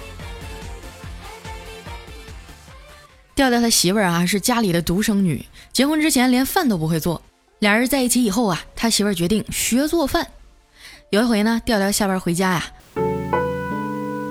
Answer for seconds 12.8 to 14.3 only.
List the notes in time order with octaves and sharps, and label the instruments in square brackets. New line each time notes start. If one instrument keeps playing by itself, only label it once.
[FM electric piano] E2 C#3 F#3 C#4 [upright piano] A4
[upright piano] B4
[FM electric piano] C#3 G#3 D4 A4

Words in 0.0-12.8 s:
调调他媳妇儿啊是家里的独生女，结婚之前连饭都不会做。俩人在一起以后啊，他媳妇儿决定学做饭。有一回呢，调调下班回家呀，